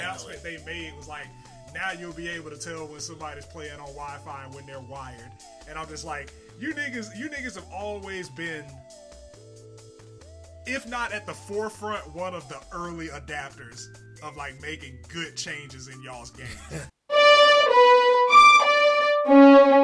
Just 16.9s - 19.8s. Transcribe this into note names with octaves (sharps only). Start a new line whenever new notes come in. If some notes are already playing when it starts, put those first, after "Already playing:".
D5
B4
D6
D5
C#4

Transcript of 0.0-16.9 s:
announcement they made was like, now you'll be able to tell when somebody's playing on Wi-Fi and when they're wired. And I'm just like, you niggas, you niggas have always been, if not at the forefront, one of the early adapters of like making good changes in y'all's game.